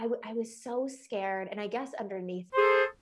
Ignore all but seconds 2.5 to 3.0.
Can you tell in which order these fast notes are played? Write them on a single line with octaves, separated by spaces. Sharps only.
C5 G#4 A4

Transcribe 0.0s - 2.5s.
I, w- I was so scared, and I guess underneath